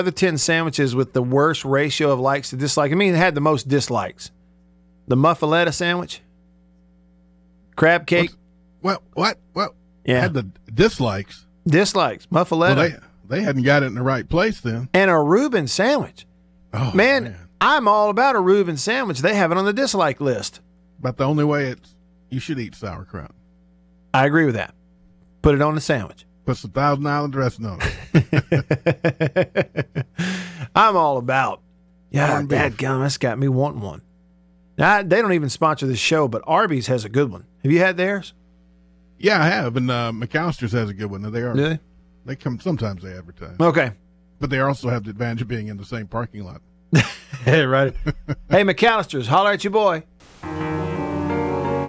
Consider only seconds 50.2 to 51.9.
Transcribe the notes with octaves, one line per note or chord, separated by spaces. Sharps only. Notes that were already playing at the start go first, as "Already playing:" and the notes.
F2 D#3 D#4
F2
F#3
F2 D3 D4
F#3
A#3
C#3 F#3 C#4
A#3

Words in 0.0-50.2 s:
other ten sandwiches with the worst ratio of likes to dislike. I mean, it had the most dislikes. The muffaletta sandwich, crab cake. Well, what? Well, Yeah. had the dislikes. dislikes muffaletta, Well, they they hadn't got it in the right place then. and a Reuben sandwich. Oh man, I'm all about a Reuben sandwich. They have it on the dislike list. But the only way it's you should eat sauerkraut. I agree with that. Put it on a sandwich. Put some Thousand Island dressing on it. I'm all about. Yeah, dad gum, that's got me wanting one. Now, they don't even sponsor this show, but Arby's has a good one. Have you had theirs? Yeah, I have, and uh, McAlister's has a good one. They are. Do they? They come sometimes. They advertise. Okay. But they also have the advantage of being in the same parking lot. Hey, right. hey, McAlister's, holler at your boy.